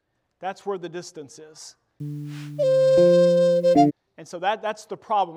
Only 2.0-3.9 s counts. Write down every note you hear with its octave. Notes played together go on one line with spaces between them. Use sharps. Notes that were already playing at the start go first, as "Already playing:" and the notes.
Already playing: D3
D5
C5
F3
C5
D3 F5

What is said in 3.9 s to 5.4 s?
And so that, that's the problem.